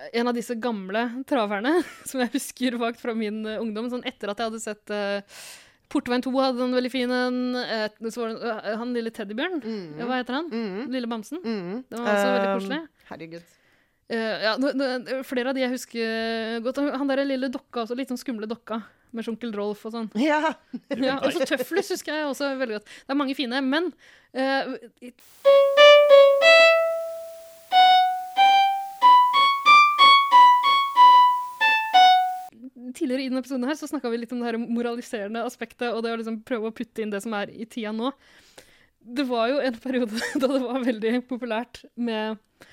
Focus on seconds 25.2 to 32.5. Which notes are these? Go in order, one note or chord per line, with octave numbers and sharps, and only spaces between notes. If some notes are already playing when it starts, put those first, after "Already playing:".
C#5
D5
C#5
E5
F#5
G5
B5
C#6
D6
C#6
B5
C#6
B5
A5
F#5